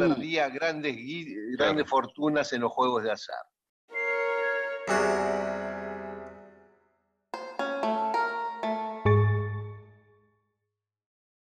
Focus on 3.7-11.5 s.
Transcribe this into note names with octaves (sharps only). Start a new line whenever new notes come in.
A#4 C#5 C7
G#6
E2 C3 G3 F#4 G#4
C5
C#4
A3
A#4
A3
G#2 G#4 C#6 A6